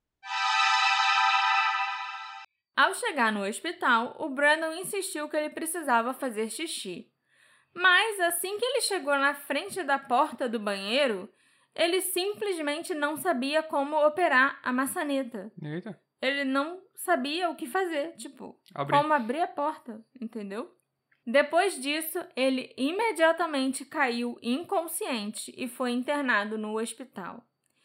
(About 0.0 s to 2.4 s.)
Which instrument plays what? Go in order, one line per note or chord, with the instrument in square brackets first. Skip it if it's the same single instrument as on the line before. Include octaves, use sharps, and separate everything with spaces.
[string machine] G5 A5 B5 D#6 E6